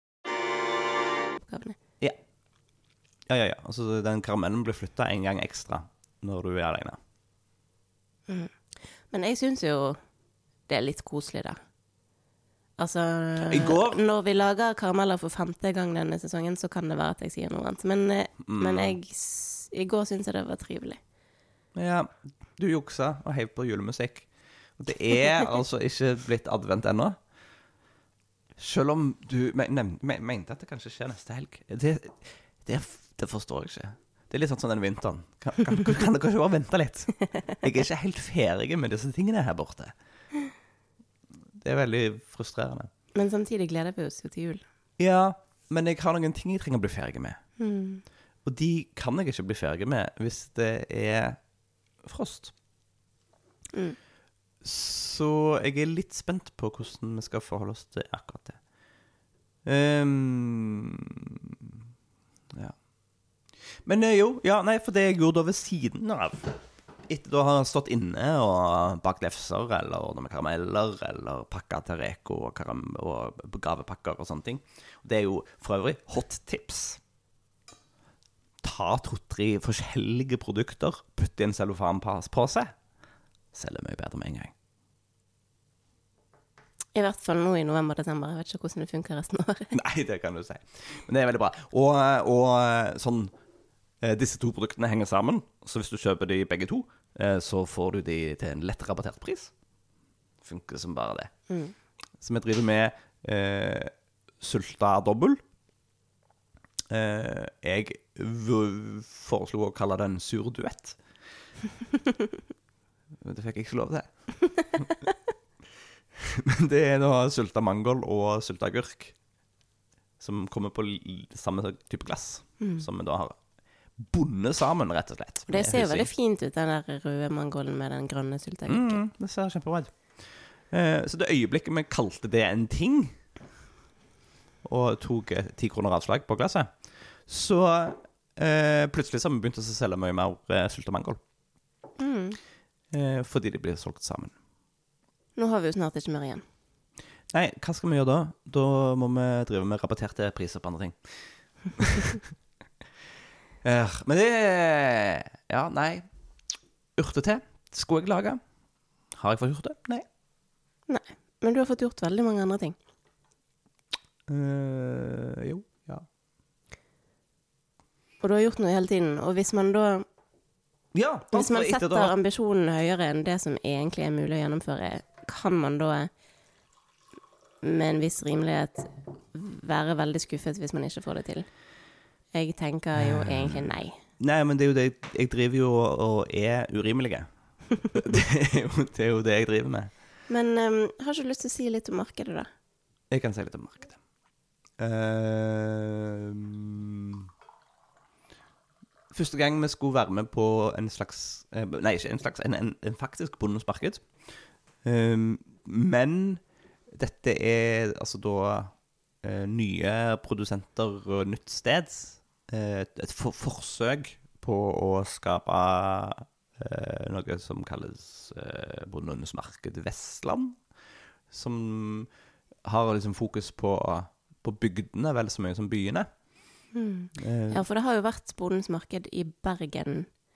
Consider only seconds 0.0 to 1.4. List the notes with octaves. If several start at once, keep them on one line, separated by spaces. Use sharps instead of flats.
D2 A#2 F4 G4 D5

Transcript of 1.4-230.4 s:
oppgavene. Ja. Ja, ja. Altså, den karamellen blir flytta en gang ekstra når du er alene. Men jeg syns jo det er litt koselig, da. Altså I går- Når vi lager karameller for femte gang denne sesongen, så kan det være at jeg sier noe annet. Men, eh, Mm. men jeg I går syns jeg det var trivelig. Ja, du juksa og heiv på julemusikk. Og det er altså ikke blitt advent ennå. Selv om du men- men- mente at det kanskje skjer neste helg. Det, det, det forstår jeg ikke. Det er litt sånn som den vinteren. Kan, kan, kan dere ikke bare vente litt? Jeg er ikke helt ferdig med disse tingene her borte. Det er veldig frustrerende. Men samtidig gleder vi oss jo til jul. Ja, men jeg har noen ting jeg trenger å bli ferdig med. Og de kan jeg ikke bli ferdig med hvis det er frost. Så jeg er litt spent på hvordan vi skal forholde oss til akkurat det. Ja. Men eh, jo, ja, nei, for det jeg gjorde da ved siden av Etter å ha stått inne og bakt lefser eller ordna med karameller eller pakka til Reko og, og gavepakker og sånne ting. Det er jo for øvrig hot tips. Ta to-tre forskjellige produkter, putt i en cellofanpose. Selger mye bedre med en gang. I hvert fall nå i november-desember. Jeg vet ikke hvordan det funker resten av året. Nei, det kan du si. Men det er veldig bra. Og, og sånn eh, Disse to produktene henger sammen, så hvis du kjøper de begge to, eh, så får du de til en lett rabattert pris. Funker som bare det. Så vi driver med eh, sulta dobbel. Eh, jeg foreslo å kalle det en sur duett. Det fikk jeg ikke lov til. Men det er da sulta mangold og sulta agurk. Som kommer på samme type glass. Som vi da har bundet sammen, rett og slett. Det ser veldig fint ut, den der røde mangolden med den grønne sylteagurken. Mm, det ser kjempebra ut. Eh, så det øyeblikket vi kalte det en ting, og tok ti kroner avslag på glasset, så eh, plutselig så har vi begynt å selge mye mer eh, sylta mangold. Eh, fordi de blir solgt sammen. Nå har vi jo snart ikke mer igjen. Nei, hva skal vi gjøre da? Da må vi drive med rabatterte priser på andre ting. Eh, men det Ja, nei. Urtete skulle jeg lage. Har jeg fått gjort det? Nei. Nei. Men du har fått gjort veldig mange andre ting. Uh, jo. Ja. Og du har gjort noe hele tiden. Og hvis man da Ja, Hvis man setter da- ambisjonen høyere enn det som egentlig er mulig å gjennomføre, kan man da med en viss rimelighet være veldig skuffet hvis man ikke får det til? Jeg tenker jo egentlig nei. Nei, men det er jo det Jeg driver jo og er urimelige. det, er jo, det er jo det jeg driver med. Men um, har ikke du lyst til å si litt om markedet, da? Jeg kan si litt om markedet. Uh, første gang vi skulle være med på en slags eh, Nei, ikke en slags, en, en, en faktisk bondens marked. Ehm, men dette er altså da eh, nye produsenter og nytt sted. Eh, et et for forsøk på å skape eh, noe som kalles eh, Bondenes marked Vestland. Som har liksom fokus på, på bygdene vel så mye som byene. Eh, Ja, for det har jo vært Bodens marked i Bergen